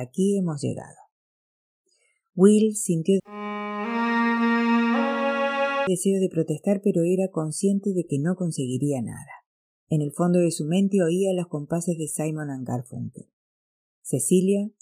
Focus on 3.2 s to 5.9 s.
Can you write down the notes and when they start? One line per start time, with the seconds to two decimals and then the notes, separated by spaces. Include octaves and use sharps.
3.29 G#3
3.84 A#3
4.40 A#3
4.95 C#4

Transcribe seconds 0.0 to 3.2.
aquí hemos llegado. Will sintió